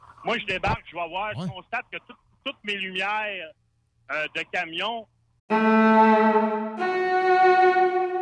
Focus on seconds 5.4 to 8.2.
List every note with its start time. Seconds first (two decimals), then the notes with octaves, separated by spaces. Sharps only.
5.50 A3
6.78 F#4